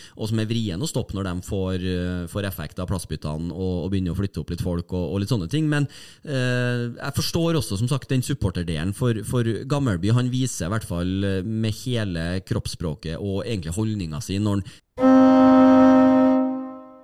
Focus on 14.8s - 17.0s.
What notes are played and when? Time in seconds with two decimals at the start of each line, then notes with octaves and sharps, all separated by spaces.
14.99 C4 D#4